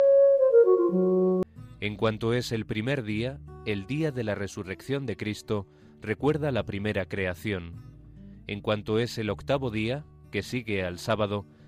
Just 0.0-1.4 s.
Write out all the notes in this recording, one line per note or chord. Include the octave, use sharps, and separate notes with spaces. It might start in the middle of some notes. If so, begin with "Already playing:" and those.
Already playing: C#5
C5
A#4
F#4
F4
F#3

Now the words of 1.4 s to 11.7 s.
En cuanto es el primer día, el día de la resurrección de Cristo recuerda la primera creación. En cuanto es el octavo día, que sigue al sábado,